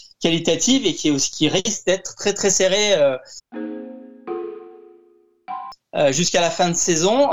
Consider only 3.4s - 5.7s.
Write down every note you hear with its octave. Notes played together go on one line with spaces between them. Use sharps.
A#3 C4 D#4 G#4 C5
F4 G#4 A4 F#5
F#5 G5 B5 C6